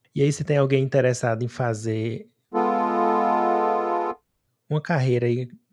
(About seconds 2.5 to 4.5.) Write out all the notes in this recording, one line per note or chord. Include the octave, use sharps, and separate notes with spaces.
G#3 B3 F4 A4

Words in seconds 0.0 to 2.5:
E aí, se tem alguém interessado em fazer